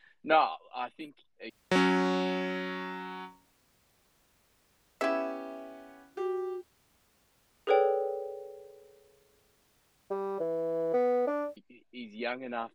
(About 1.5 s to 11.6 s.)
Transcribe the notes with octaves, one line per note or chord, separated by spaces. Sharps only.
F#3 C#4
B3 C#4 E4 G4 E5
F#4 G4
G#4 A4 B4 C#5 D5 G5
G3
E3
B3
D4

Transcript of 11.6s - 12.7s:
he's young enough.